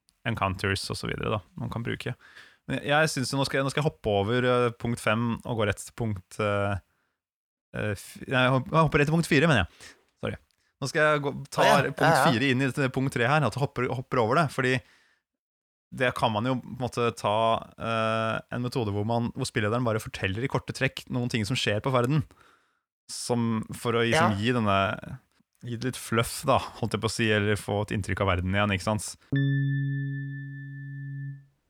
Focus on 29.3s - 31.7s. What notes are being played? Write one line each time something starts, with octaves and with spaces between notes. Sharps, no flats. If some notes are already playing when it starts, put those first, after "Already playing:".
C#3 A6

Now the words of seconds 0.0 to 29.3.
encounters og så videre da, man kan bruke. Men jeg synes nå skal, jeg- nå skal jeg hoppe over eh, punkt fem og gå rett til punkt eh, eh, jeg jeg hopper rett til punkt fire, mener jeg. Nå skal jeg gå, ta ja, punkt ja. fire inn i punkt tre her, at du hopper, hopper over det. Fordi det kan man jo på en måte ta uh, en metode hvor, man, hvor spillederen bare forteller i korte trekk noen ting som skjer på ferden. Som for å liksom, gi denne Gi det litt fluff, da, holdt jeg på å si, eller få et inntrykk av verden igjen. ikke sant?